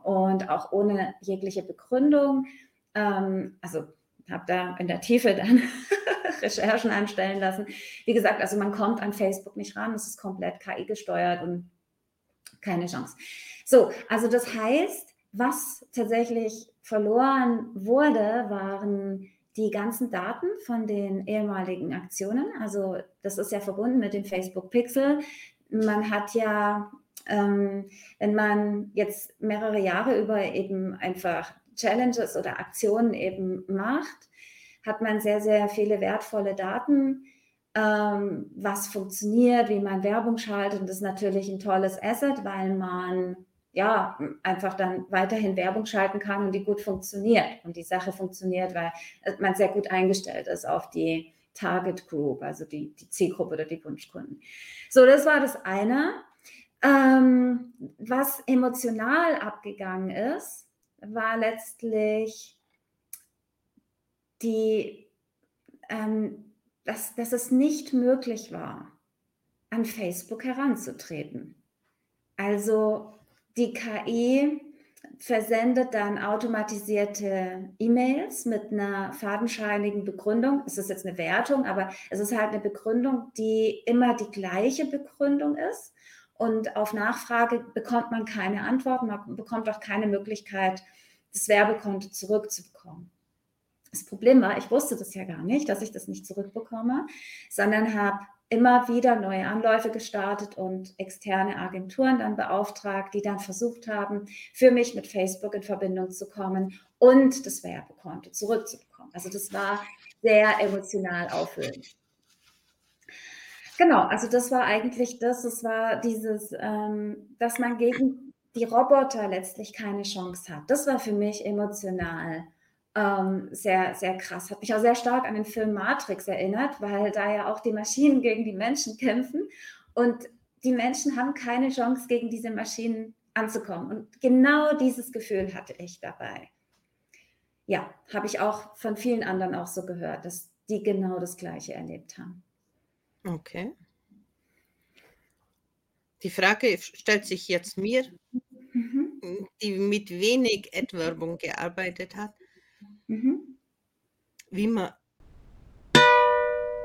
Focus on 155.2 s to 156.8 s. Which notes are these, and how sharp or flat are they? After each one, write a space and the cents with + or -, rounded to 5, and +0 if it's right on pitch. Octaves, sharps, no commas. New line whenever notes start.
B4 -15 D5 +35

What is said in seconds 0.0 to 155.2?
und auch ohne jegliche Begründung. Ähm, also habe da in der Tiefe dann Recherchen anstellen lassen. Wie gesagt, also man kommt an Facebook nicht ran, es ist komplett KI gesteuert und keine Chance. So, also das heißt, was tatsächlich verloren wurde, waren die ganzen Daten von den ehemaligen Aktionen. Also das ist ja verbunden mit dem Facebook Pixel. Man hat ja, ähm, wenn man jetzt mehrere Jahre über eben einfach Challenges oder Aktionen eben macht, hat man sehr, sehr viele wertvolle Daten, ähm, was funktioniert, wie man Werbung schaltet. Und das ist natürlich ein tolles Asset, weil man ja, einfach dann weiterhin Werbung schalten kann und die gut funktioniert. Und die Sache funktioniert, weil man sehr gut eingestellt ist auf die Target Group, also die, die Zielgruppe oder die Wunschkunden. So, das war das eine. Ähm, was emotional abgegangen ist, war letztlich die, ähm, dass, dass es nicht möglich war, an Facebook heranzutreten. Also die KI versendet dann automatisierte E-Mails mit einer fadenscheinigen Begründung. Es ist jetzt eine Wertung, aber es ist halt eine Begründung, die immer die gleiche Begründung ist. Und auf Nachfrage bekommt man keine Antwort, man bekommt auch keine Möglichkeit, das Werbekonto zurückzubekommen. Das Problem war, ich wusste das ja gar nicht, dass ich das nicht zurückbekomme, sondern habe immer wieder neue Anläufe gestartet und externe Agenturen dann beauftragt, die dann versucht haben, für mich mit Facebook in Verbindung zu kommen und das Werbekonto zurückzubekommen. Also das war sehr emotional auffüllend. Genau, also das war eigentlich das, es war dieses, ähm, dass man gegen die Roboter letztlich keine Chance hat. Das war für mich emotional ähm, sehr, sehr krass. Hat mich auch sehr stark an den Film Matrix erinnert, weil da ja auch die Maschinen gegen die Menschen kämpfen und die Menschen haben keine Chance, gegen diese Maschinen anzukommen. Und genau dieses Gefühl hatte ich dabei. Ja, habe ich auch von vielen anderen auch so gehört, dass die genau das Gleiche erlebt haben. Okay. Die Frage stellt sich jetzt mir, mhm. die mit wenig Ad-Werbung gearbeitet hat, mhm. wie man